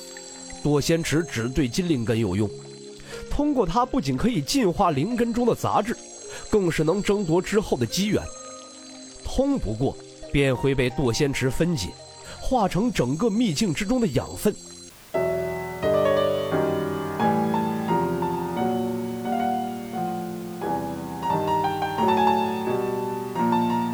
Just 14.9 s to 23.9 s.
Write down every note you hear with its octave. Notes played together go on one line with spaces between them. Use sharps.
E2 B2 F#3 E5
G2 D3 G3 D#5
D5
C#5
D5
F#2 D#3 G3
A2 E3 G3 G#5
A5
E2 C3 F3 A#5
A5
A#2 F#3 F#5
A#2 G3 F#5
F5
F#5
A2 F3 F#5
E2 C3 E3 G3 G#5
A#5
G2 D#3 G3 A5
A#5
G5
G5
A2 F#3 A#5
A5
G#5
A5
B2 G3
A#2 F3 A#5
A5
A#5